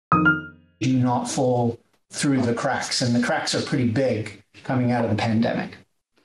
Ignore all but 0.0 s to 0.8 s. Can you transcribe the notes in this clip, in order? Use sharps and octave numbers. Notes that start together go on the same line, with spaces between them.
F2 D#3 D#6
F6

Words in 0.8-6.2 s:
do not fall through the cracks. And the cracks are pretty big coming out of the pandemic.